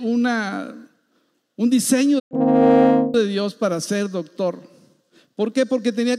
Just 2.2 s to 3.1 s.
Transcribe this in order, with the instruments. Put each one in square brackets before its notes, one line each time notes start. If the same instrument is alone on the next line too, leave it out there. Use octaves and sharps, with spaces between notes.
[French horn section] D#3 A#3 C4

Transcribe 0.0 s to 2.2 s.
un diseño